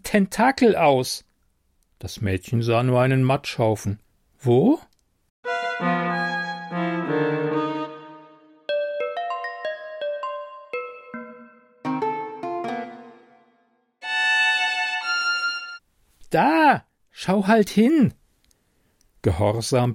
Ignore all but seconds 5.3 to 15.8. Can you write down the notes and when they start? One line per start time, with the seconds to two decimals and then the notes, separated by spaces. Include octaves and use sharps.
5.46 B4 F5
5.80 F3 B3
6.11 G#5
6.72 F3 E4
7.06 D3 D#3
7.54 D#4
8.69 D5
9.00 B4
9.17 F5
9.30 C6
9.44 A#6
9.65 D#5
10.01 D5
10.23 C6
10.73 B4
11.14 A#3
11.85 D#3 C4
12.02 A4
12.43 F4
12.64 A#3 B3
14.05 F#5 A5
15.04 F6